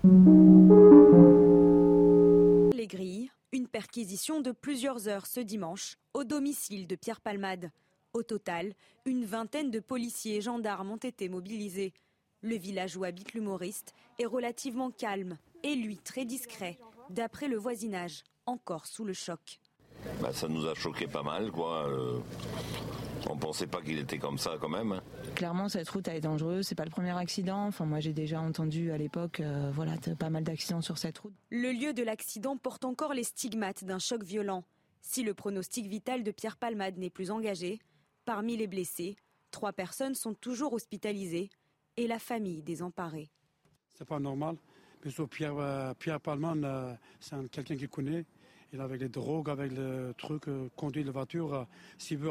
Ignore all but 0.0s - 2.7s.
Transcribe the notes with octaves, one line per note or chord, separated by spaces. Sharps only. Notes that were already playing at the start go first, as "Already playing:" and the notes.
F#3
D#4
F#3
G#4
D4
F3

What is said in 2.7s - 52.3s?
les grilles, une perquisition de plusieurs heures ce dimanche au domicile de Pierre Palmade. Au total, une vingtaine de policiers et gendarmes ont été mobilisés. Le village où habite l'humoriste est relativement calme et lui très discret, d'après le voisinage, encore sous le choc. Bah, ça nous a choqué pas mal, quoi. Euh, on pensait pas qu'il était comme ça quand même. Hein. Clairement, cette route est dangereuse. C'est pas le premier accident. Enfin, moi, j'ai déjà entendu à l'époque, euh, voilà, pas mal d'accidents sur cette route. Le lieu de l'accident porte encore les stigmates d'un choc violent. Si le pronostic vital de Pierre Palmade n'est plus engagé, parmi les blessés, trois personnes sont toujours hospitalisées et la famille désemparée. C'est pas normal. Mais Pierre, euh, Pierre Palman, euh, c'est quelqu'un qui connaît. Il avec les drogues, avec le truc, euh, conduit la voiture. S'il veut